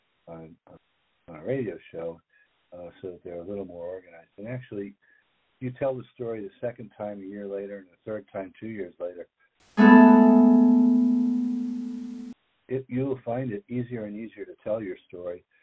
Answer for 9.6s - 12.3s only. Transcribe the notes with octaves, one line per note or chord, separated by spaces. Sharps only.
G#3 A3 B3 E4 A4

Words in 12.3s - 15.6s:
it, you will find it easier and easier to tell your story,